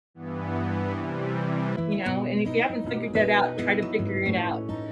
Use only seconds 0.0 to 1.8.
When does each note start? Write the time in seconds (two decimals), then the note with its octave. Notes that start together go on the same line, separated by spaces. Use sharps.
0.14 G2 E3 B3
0.92 C3 E3 G3